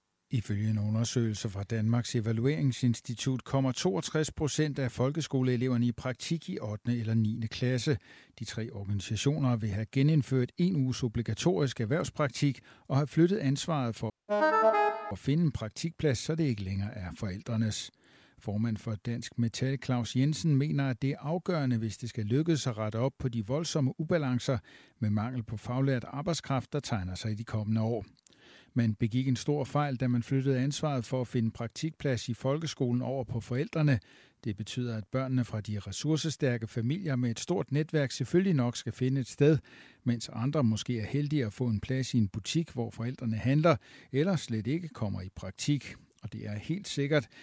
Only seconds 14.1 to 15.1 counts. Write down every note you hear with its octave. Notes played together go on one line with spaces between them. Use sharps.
G#3
D#4
A4
A3
G#4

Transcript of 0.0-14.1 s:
Ifølge en undersøgelse fra Danmarks Evalueringsinstitut kommer 62 procent af folkeskoleeleverne i praktik i 8. eller 9. klasse. De tre organisationer vil have genindført en uges obligatorisk erhvervspraktik og have flyttet ansvaret for